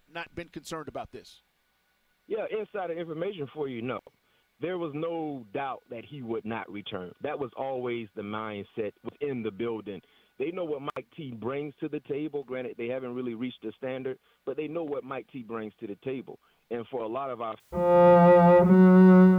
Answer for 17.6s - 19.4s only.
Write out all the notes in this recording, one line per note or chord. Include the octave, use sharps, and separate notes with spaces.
F3
F#3